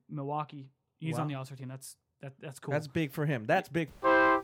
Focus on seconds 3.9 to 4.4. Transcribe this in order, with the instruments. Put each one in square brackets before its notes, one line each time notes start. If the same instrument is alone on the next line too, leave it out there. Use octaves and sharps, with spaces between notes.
[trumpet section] E4 G4 C5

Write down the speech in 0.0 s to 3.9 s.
Milwaukee, he's Wow. on the all star team. That's that that's cool. That's big for him. That's big